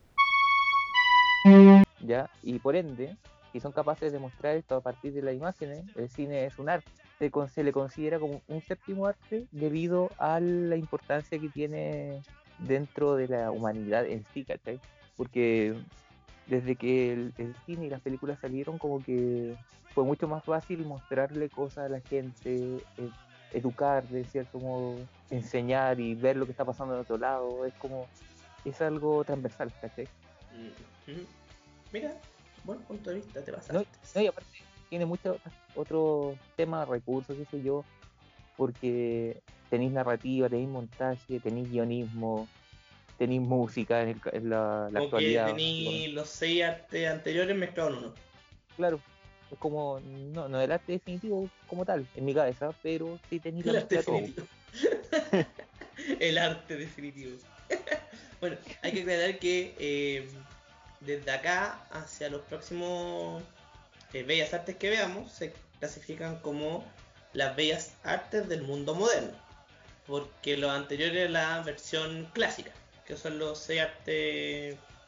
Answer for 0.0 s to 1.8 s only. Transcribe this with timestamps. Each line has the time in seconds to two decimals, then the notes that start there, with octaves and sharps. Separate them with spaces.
0.18 C#6
0.94 B5
1.45 G3